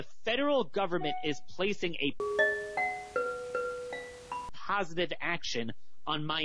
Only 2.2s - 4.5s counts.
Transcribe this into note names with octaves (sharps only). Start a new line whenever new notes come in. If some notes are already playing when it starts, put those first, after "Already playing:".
Already playing: G#4
D#5
F#5
B4
B4
F5
B5